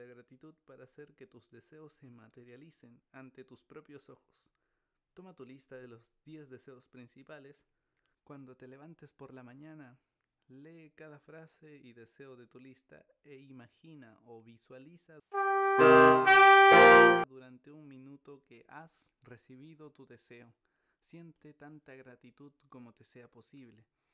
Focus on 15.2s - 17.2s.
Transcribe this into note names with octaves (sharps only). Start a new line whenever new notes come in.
G4
C3 D#3
G4
A#2 F3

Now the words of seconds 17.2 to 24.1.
durante un minuto que has recibido tu deseo. Siente tanta gratitud como te sea posible,